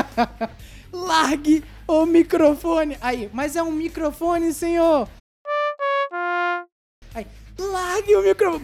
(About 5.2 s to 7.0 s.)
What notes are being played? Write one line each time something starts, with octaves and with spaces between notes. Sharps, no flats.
D5
C#5
F4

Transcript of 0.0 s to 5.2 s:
Largue o microfone! Aí, mas é um microfone, senhor!